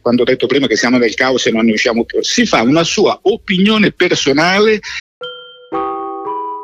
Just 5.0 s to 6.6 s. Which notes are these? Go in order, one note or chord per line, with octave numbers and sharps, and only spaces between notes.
B4 F6 G7
E4 G4 B4 G5 C#6 D#6
G#4 B5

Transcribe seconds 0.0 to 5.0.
quando ho detto prima che siamo nel caos e non ne usciamo più, si fa una sua opinione personale